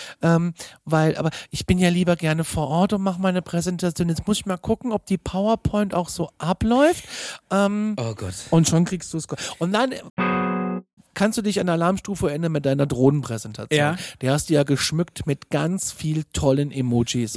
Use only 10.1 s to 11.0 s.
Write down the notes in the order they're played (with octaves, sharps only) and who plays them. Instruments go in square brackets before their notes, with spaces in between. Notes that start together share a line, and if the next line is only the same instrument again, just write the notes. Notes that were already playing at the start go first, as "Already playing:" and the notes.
[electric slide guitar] F#3 B3 F#4 G#4 C5